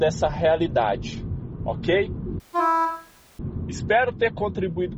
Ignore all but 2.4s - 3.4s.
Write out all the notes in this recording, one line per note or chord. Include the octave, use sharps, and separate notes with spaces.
F4
E4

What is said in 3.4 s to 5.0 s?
Espero ter contribuído